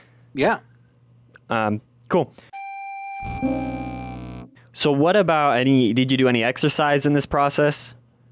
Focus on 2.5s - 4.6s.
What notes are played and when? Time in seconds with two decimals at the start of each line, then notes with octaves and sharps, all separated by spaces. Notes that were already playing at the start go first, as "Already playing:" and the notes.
2.53 G5
3.22 D#1 A#1
3.43 B1 C4 C#4 D#4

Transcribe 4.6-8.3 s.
So, what about any, did you do any exercise in this process?